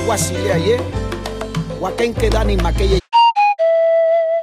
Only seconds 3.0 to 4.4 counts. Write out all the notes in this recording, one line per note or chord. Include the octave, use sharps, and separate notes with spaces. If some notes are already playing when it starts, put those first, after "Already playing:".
A#5
G#5
E5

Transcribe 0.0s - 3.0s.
Guasile ayer, Huaquén quedani maquille